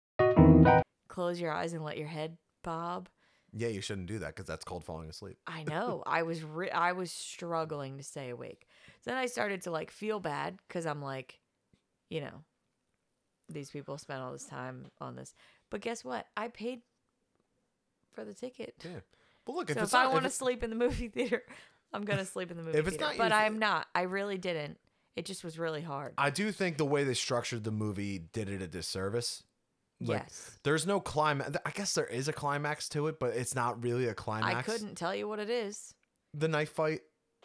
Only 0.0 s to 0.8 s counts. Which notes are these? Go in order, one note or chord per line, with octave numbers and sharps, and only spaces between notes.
F#4 D#5
E2 D#3 E3 C4 D#4 E4
B4 D#5 F#5 G5 A#5